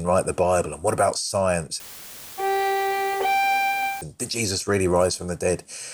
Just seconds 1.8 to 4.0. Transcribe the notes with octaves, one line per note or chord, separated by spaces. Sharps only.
G4
G5